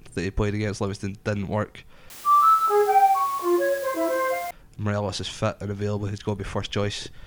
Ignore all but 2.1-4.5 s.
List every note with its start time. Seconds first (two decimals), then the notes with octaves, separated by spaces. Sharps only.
2.25 D6
2.41 E6
2.68 G#4
2.86 G5
3.15 C#6
3.41 F4
3.57 C#5
3.82 C5
3.94 E4
4.08 C5
4.32 F5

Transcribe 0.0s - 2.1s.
that he played against Livingston didn't work.